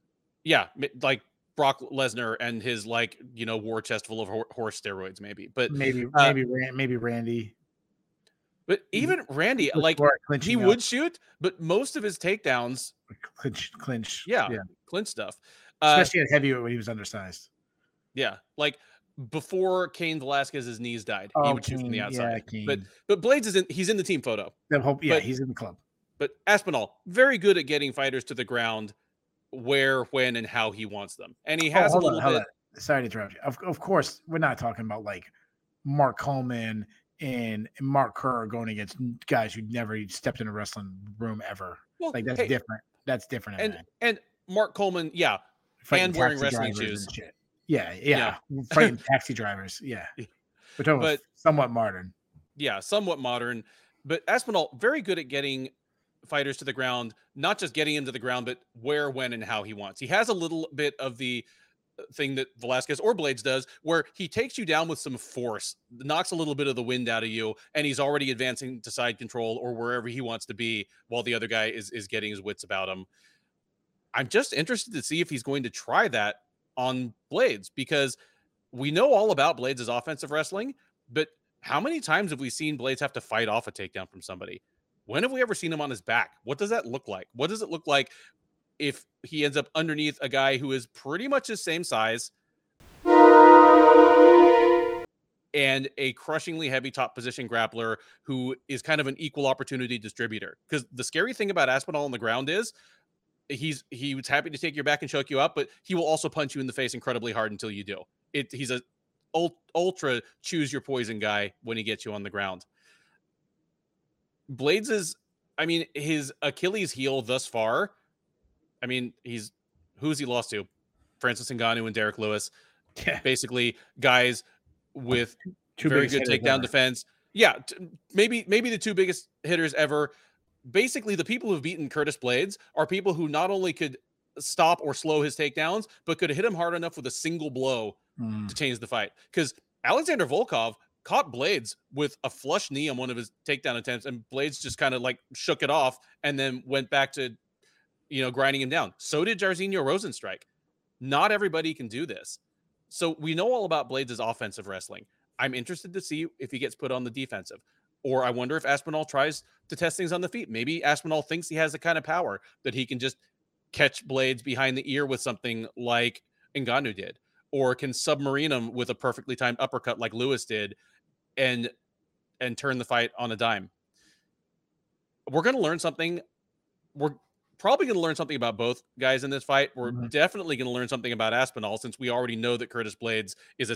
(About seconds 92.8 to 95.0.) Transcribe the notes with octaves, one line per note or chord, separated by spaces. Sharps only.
D#4 F4 A#4 B4